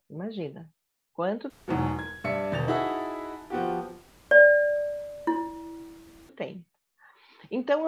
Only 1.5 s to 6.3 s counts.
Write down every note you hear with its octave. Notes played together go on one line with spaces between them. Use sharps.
E2 G#2 B2 F#3
G#6
G2 D5 E5 C#7
E1 A6 F7
D#4 E4 F#4 G#4 E5 A5
F3 B3 F#4 G4
D5
E4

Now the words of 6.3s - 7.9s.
tempo. Então,